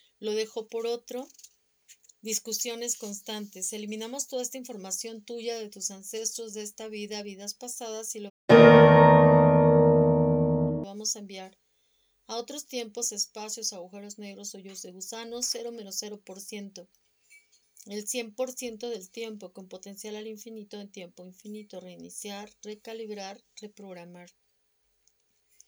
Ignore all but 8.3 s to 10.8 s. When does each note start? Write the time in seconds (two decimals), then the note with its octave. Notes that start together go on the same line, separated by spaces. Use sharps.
8.49 E2 D#3 A3 A#3 A#4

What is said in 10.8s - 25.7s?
vamos a enviar a otros tiempos, espacios, agujeros negros, hoyos de gusanos, 0 menos 0%. El 100% del tiempo con potencial al infinito en tiempo infinito. Reiniciar, recalibrar, reprogramar.